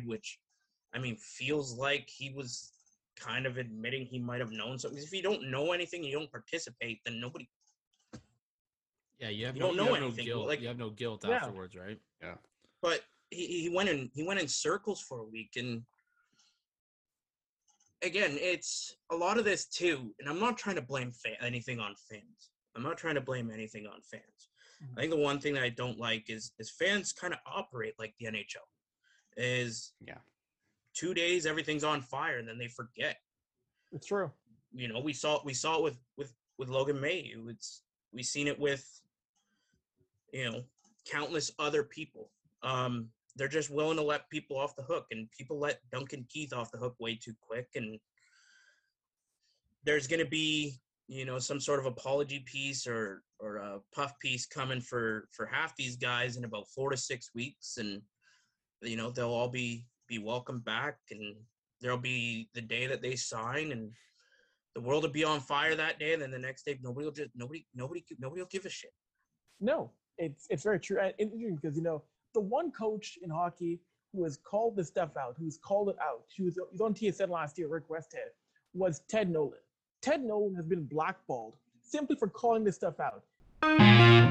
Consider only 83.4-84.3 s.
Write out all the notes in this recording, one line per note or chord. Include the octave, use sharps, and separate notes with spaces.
D#4
A#2 G#3
F4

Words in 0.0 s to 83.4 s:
which I mean feels like he was kind of admitting he might have known something. If you don't know anything, you don't participate, then nobody. Yeah, you have you no, don't know you anything. No guilt. Like you have no guilt yeah. afterwards, right? Yeah. But he, he went in he went in circles for a week and again, it's a lot of this too, and I'm not trying to blame fa- anything on fans. I'm not trying to blame anything on fans. Mm-hmm. I think the one thing that I don't like is is fans kind of operate like the NHL. Is yeah, two days everything's on fire and then they forget. It's true. You know, we saw we saw it with with with Logan Mailloux. It's we seen it with you know countless other people. Um, they're just willing to let people off the hook, and people let Duncan Keith off the hook way too quick. And there's going to be, you know, some sort of apology piece or or a puff piece coming for for half these guys in about four to six weeks, and you know they'll all be be welcomed back, and there'll be the day that they sign, and the world will be on fire that day, and then the next day nobody will just nobody nobody nobody will give a shit. No, it's it's very true. And interesting because you know the one coach in hockey who has called this stuff out, who's called it out, he was, he was on TSN last year, Rick Westhead, was Ted Nolan. Ted Nolan has been blackballed simply for calling this stuff out